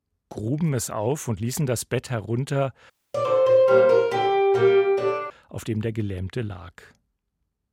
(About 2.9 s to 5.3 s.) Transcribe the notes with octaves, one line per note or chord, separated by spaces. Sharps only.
D5
D3 C5
C5
G3 A#3 C5
A#4
D3 G4
G3 A#3 G4
D3 D4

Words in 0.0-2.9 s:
gruben es auf und ließen das Bett herunter,